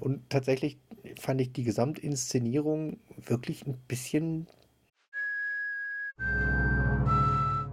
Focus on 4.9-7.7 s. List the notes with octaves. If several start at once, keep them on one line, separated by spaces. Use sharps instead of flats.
G#6
B1 G#2 C#3 G6
E6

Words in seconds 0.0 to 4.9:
Und tatsächlich fand ich die Gesamtinszenierung wirklich ein bisschen